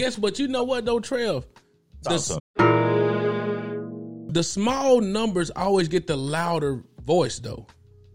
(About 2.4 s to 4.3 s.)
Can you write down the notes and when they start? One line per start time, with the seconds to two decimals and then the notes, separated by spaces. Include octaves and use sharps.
2.59 A#2 E3 G#3 A#4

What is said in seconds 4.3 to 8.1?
the small numbers always get the louder voice though.